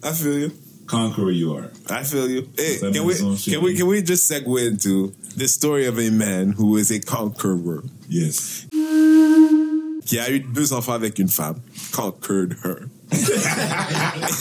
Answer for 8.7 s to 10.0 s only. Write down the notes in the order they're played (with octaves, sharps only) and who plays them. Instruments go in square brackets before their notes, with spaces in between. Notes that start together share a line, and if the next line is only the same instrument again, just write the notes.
[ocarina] D#4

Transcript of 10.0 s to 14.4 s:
qui a eu deux enfants avec une femme, conquered her.